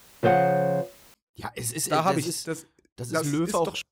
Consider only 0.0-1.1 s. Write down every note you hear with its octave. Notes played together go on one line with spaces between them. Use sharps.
C#3 F3 C5 C#5 F#5